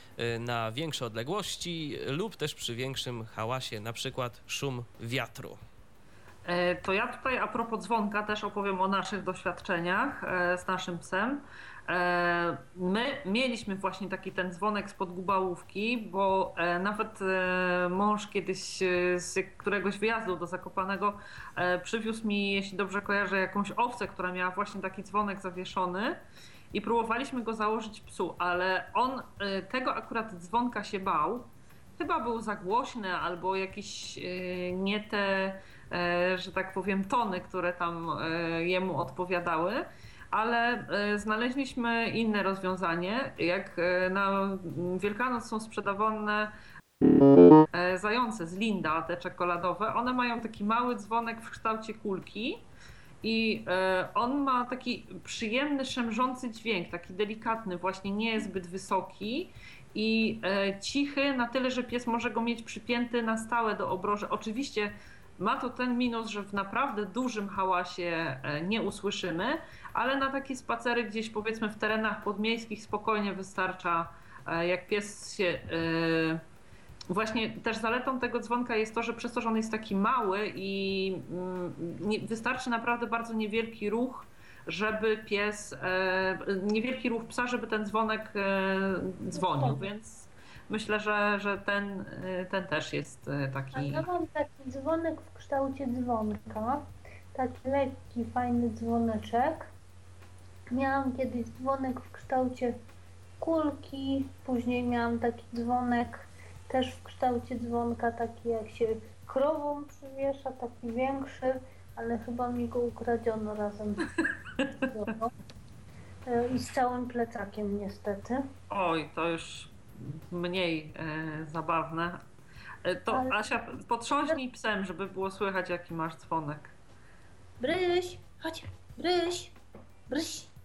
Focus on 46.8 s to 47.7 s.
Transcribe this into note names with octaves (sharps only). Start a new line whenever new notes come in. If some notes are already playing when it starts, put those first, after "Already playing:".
D1
C#3
F2
D#3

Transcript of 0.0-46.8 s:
y, na większe odległości lub też przy większym hałasie, na przykład szum wiatru. E, to ja tutaj a propos dzwonka też opowiem o naszych doświadczeniach e, z naszym psem. E, my mieliśmy właśnie taki ten dzwonek spod gubałówki, bo nawet mąż kiedyś z któregoś wyjazdu do Zakopanego przywiózł mi, jeśli dobrze kojarzę, jakąś owcę, która miała właśnie taki dzwonek zawieszony i próbowaliśmy go założyć psu, ale on tego akurat dzwonka się bał. Chyba był za głośny albo jakiś nie te E, że tak powiem, tony, które tam e, jemu odpowiadały ale e, znaleźliśmy inne rozwiązanie. Jak na Wielkanoc są sprzedawane